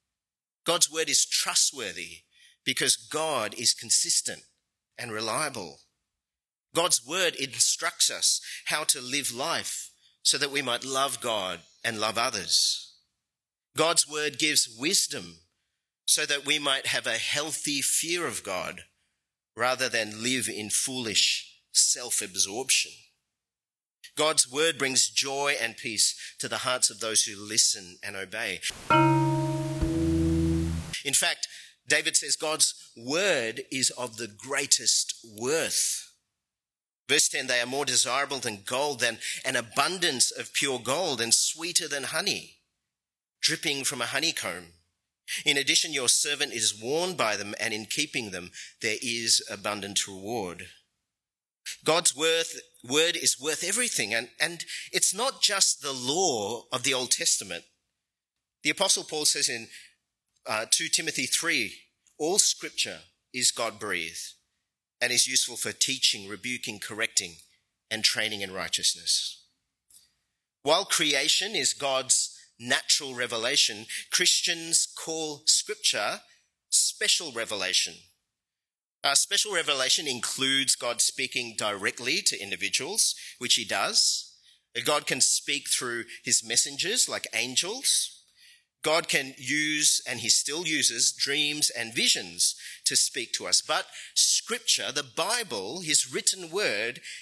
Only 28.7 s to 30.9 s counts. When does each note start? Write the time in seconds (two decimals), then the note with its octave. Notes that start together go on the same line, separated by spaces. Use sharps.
28.90 C#3 D#4 E4
29.81 E2 E3